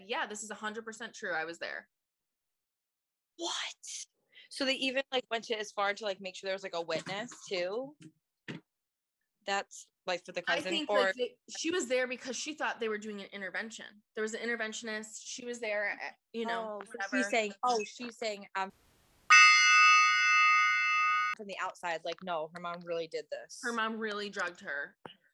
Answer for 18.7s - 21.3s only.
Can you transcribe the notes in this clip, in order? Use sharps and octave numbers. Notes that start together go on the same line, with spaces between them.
D#6 F#6 A#6 C7 C#7 E7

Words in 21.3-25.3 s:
from the outside. Like, no, her mom really did this. her mom really drugged her